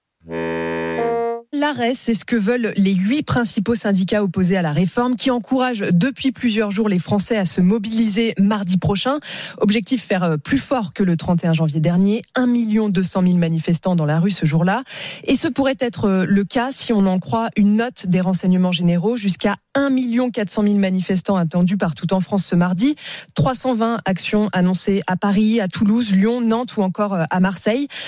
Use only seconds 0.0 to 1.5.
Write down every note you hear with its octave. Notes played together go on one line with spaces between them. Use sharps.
E2
A#3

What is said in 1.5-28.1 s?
l'arrêt, c'est ce que veulent les huit principaux syndicats opposés à la réforme qui encouragent depuis plusieurs jours les Français à se mobiliser mardi prochain. Objectif faire plus fort que le 31 janvier dernier. 1 200 000 manifestants dans la rue ce jour-là. Et ce pourrait être le cas si on en croit une note des renseignements généraux jusqu'à 1 400 000 manifestants attendus partout en France ce mardi. 320 actions annoncées à Paris, à Toulouse, Lyon, Nantes ou encore à Marseille.